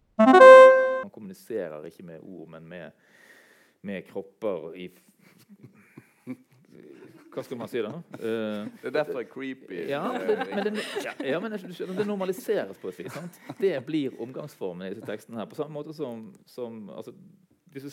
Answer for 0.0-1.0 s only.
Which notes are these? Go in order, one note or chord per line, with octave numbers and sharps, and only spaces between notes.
A3
C4
F#4
C5